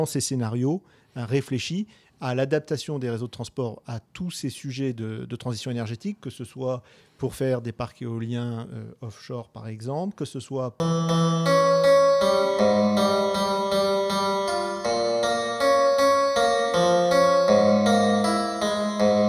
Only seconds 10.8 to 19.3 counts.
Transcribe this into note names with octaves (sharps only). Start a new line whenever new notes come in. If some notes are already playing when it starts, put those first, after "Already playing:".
Already playing: E3
E3
C#4
C#4
G3
G#2
G3
G3
G3
G3
F4
A#2
A#3
C#4
C#4
A#3
F3
C#4
G#2
A#3
E4
G#3
G#2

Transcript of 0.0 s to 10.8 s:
ces scénarios, réfléchit à l'adaptation des réseaux de transport à tous ces sujets de, transition énergétique, que ce soit pour faire des parcs éoliens euh, offshore par exemple, que ce soit